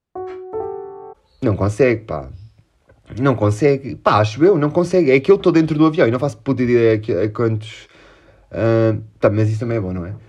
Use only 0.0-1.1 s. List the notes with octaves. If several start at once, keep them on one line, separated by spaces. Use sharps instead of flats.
F#4
A4
G4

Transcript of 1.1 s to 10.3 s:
não consegue, pá. Não consegue, pá, acho eu, não consegue. É que eu estou dentro do avião e não faço puta ideia a quantos. Uh, tá, mas isso também é bom, não é?